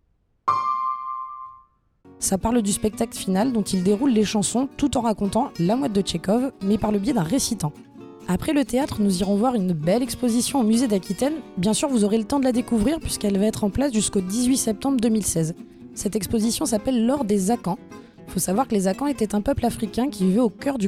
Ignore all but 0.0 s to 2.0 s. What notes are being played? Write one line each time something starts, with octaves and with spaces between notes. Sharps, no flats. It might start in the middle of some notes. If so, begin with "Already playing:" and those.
C6 D6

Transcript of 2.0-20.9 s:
Ça parle du spectacle final dont ils déroulent les chansons tout en racontant La Mouette de Tchekhov, mais par le biais d'un récitant. Après le théâtre, nous irons voir une belle exposition au musée d'Aquitaine. Bien sûr, vous aurez le temps de la découvrir puisqu'elle va être en place jusqu'au 18 septembre 2016. Cette exposition s'appelle L'or des Akans. Il faut savoir que les Akans étaient un peuple africain qui vivait au cœur du